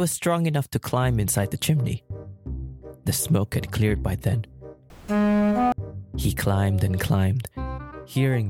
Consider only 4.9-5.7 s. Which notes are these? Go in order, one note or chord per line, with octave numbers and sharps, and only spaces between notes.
G#3
B3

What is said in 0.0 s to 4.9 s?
was strong enough to climb inside the chimney. The smoke had cleared by then.